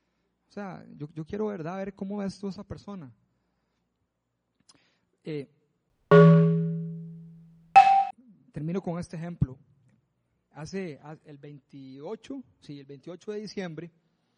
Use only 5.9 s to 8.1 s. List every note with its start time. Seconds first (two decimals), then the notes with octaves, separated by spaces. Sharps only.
6.11 E3 G#4
7.76 F#5 G5